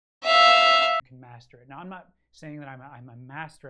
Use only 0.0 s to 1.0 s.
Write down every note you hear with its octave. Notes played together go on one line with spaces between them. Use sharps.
E5 F5